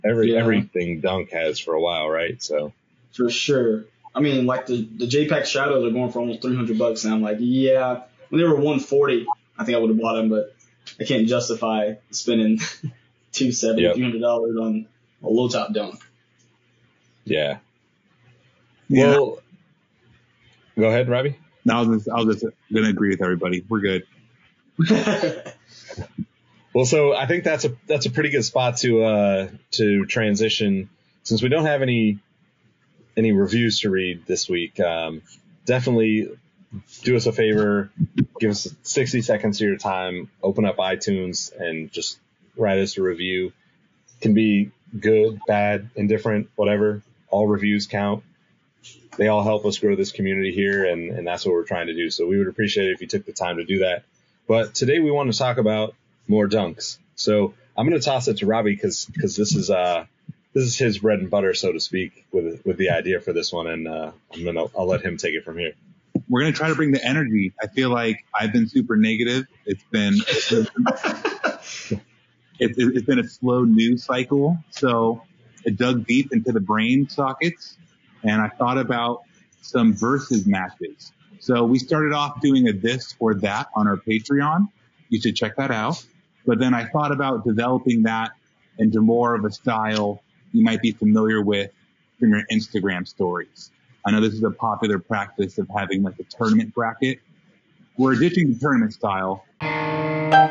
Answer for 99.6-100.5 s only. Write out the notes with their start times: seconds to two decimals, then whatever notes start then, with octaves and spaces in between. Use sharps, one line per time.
99.62 D#3 D4
100.32 E5 G5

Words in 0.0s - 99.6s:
Every Yeah. everything Dunk has for a while, right? So For sure. I mean, like the the J-Pack shadows are going for almost 300 bucks, and I'm like, yeah. When they were 140, I think I would have bought them, but I can't justify spending 270 Yep. 300 dollars on a low top dunk. yeah. Yeah. Well, go ahead, Robbie. No, I was just, I was just gonna agree with everybody. We're good. Well, so I think that's a that's a pretty good spot to uh to transition since we don't have any any reviews to read this week. Um, definitely do us a favor, give us 60 seconds of your time, open up iTunes and just write us a review. Can be good, bad, indifferent, whatever. All reviews count. They all help us grow this community here, and, and that's what we're trying to do. So we would appreciate it if you took the time to do that. But today we want to talk about more dunks. So I'm going to toss it to Robbie because because this is uh this is his bread and butter, so to speak, with with the idea for this one, and uh, I'm gonna I'll let him take it from here. We're gonna try to bring the energy. I feel like I've been super negative. It's been it, it, it's been a slow news cycle, so it dug deep into the brain sockets, and I thought about some versus matches. So we started off doing a this or that on our Patreon. You should check that out. But then I thought about developing that into more of a style you might be familiar with from your Instagram stories. I know this is a popular practice of having like a tournament bracket. We're ditching the tournament style